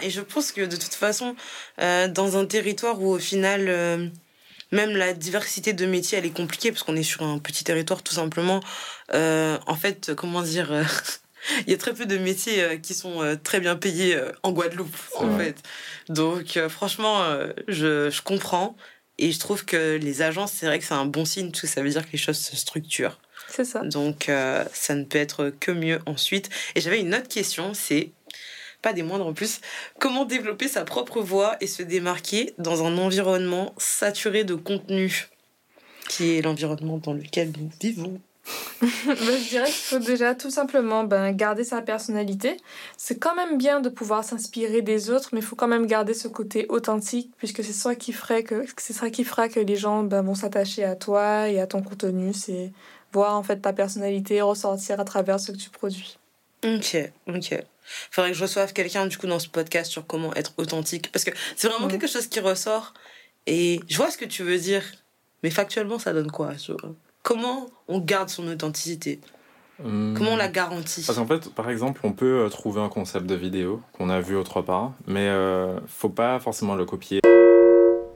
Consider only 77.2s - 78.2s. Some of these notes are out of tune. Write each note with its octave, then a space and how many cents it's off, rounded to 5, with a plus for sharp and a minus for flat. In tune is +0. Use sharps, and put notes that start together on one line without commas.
F4 +0 A#4 -5 C#5 +0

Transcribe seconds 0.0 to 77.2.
Et je pense que de toute façon, euh, dans un territoire où au final, euh, même la diversité de métiers, elle est compliquée, parce qu'on est sur un petit territoire tout simplement. Euh, en fait, comment dire... euh, Il y a très peu de métiers euh, qui sont euh, très bien payés euh, en Guadeloupe, en vrai. fait. Donc, euh, franchement, euh, je, je comprends. Et je trouve que les agences, c'est vrai que c'est un bon signe, parce que ça veut dire que les choses se structurent. C'est ça. Donc, euh, ça ne peut être que mieux ensuite. Et j'avais une autre question, c'est, pas des moindres en plus, comment développer sa propre voix et se démarquer dans un environnement saturé de contenu, qui est l'environnement dans lequel nous vivons? Ben, je dirais qu'il faut déjà tout simplement ben, garder sa personnalité. C'est quand même bien de pouvoir s'inspirer des autres, mais il faut quand même garder ce côté authentique, puisque c'est ça qui ferait que c'est ça qui fera que les gens ben, vont s'attacher à toi et à ton contenu. C'est voir en fait ta personnalité ressortir à travers ce que tu produis. Ok, ok. Faudrait que je reçoive quelqu'un du coup dans ce podcast sur comment être authentique, parce que c'est vraiment Ouais. quelque chose qui ressort. Et je vois ce que tu veux dire, mais factuellement, ça donne quoi vois? Comment on garde son authenticité Hum, Comment on la garantit Parce qu'en fait, par exemple, on peut euh, trouver un concept de vidéo qu'on a vu autre part, mais euh, faut pas forcément le copier